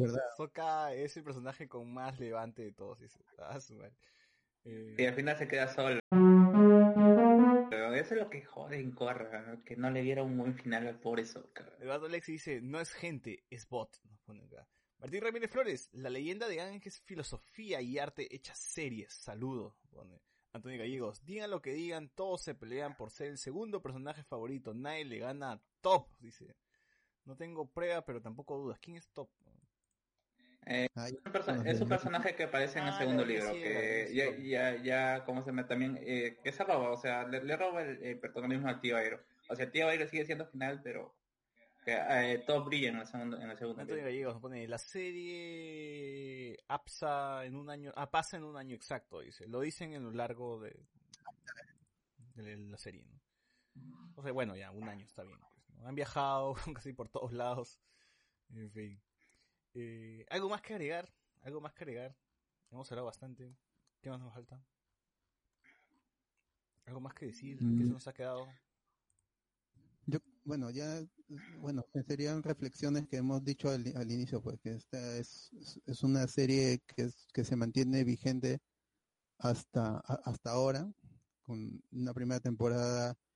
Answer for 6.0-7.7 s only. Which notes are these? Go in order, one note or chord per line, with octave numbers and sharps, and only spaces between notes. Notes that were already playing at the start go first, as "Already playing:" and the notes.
F#3
G#3
G#3
A#3
B3